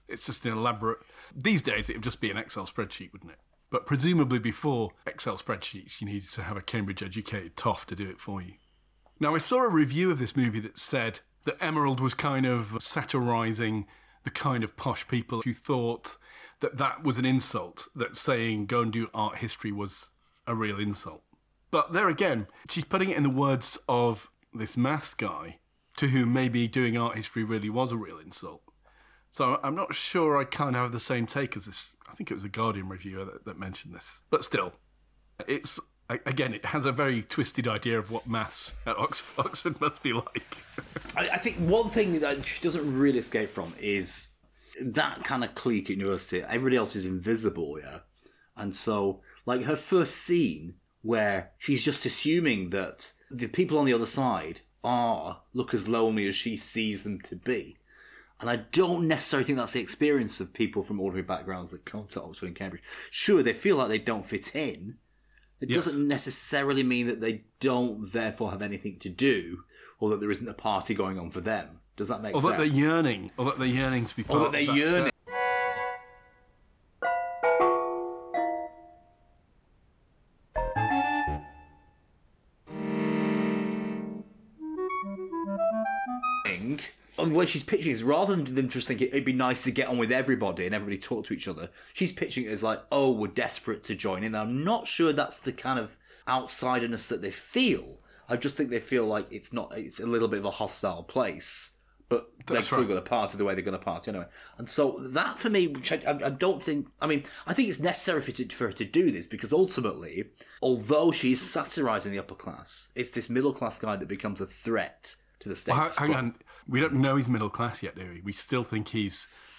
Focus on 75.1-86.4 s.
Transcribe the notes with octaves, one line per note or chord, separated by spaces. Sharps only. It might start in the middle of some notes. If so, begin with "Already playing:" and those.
B4 C#5 F#5 A5
C5 F5 B5
B4 C5 E5 G#5 A5 B5
F4 G#4 F#5 A5 C#6 D#6
E4 D#5 F5
E1 C5 D#5 A#5
A2 D4 G#5 A5
C#4 F#5 A5
D4
D2
D#3 G3 A3
D#4
F#4
C#6
G3
F#4
E4
G3
E5
A3
G5
B3
D#6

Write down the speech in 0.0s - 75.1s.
It's just an elaborate. These days, it would just be an Excel spreadsheet, wouldn't it? But presumably, before Excel spreadsheets, you needed to have a Cambridge educated toff to do it for you. Now, I saw a review of this movie that said that Emerald was kind of satirizing the kind of posh people who thought that that was an insult, that saying go and do art history was a real insult. But there again, she's putting it in the words of this maths guy to whom maybe doing art history really was a real insult. So I'm not sure I kind of have the same take as this. I think it was a Guardian reviewer that, that mentioned this. But still, it's again, it has a very twisted idea of what maths at Oxford, must be like. I, I think one thing that she doesn't really escape from is that kind of clique at university. Everybody else is invisible, yeah. And so, like her first scene where she's just assuming that the people on the other side are look as lonely as she sees them to be. And I don't necessarily think that's the experience of people from ordinary backgrounds that come to Oxford and Cambridge. Sure, they feel like they don't fit in. It Yes. doesn't necessarily mean that they don't therefore have anything to do, or that there isn't a party going on for them. Does that make Or sense? Or that they're yearning, or that they're yearning to be part or that they're that